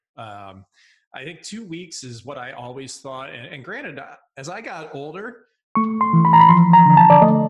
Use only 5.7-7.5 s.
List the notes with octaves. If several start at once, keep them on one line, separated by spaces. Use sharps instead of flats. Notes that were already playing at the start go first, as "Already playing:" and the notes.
A3 C#6
C6
E3
B5
A#5
B5
F3 C6
A#5
D3
A5
D5
A3 D#5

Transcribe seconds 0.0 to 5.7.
Um, I think two weeks is what I always thought. And, and granted, uh, as I got older,